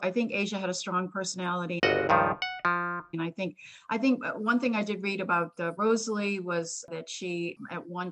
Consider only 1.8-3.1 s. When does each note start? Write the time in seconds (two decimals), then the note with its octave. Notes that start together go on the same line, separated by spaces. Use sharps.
1.83 G1 C#2 F#4 D#5 F#5
2.09 C#2 G2 D#3 F3
2.42 F#5
2.65 F3